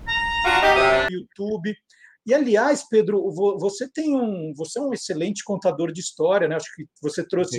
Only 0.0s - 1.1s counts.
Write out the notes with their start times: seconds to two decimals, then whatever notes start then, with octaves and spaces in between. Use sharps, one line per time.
0.08 A#5
0.45 D4 F4 F#4
0.63 B3 D#4 G4
0.76 F#2 C3 D#6
0.92 D4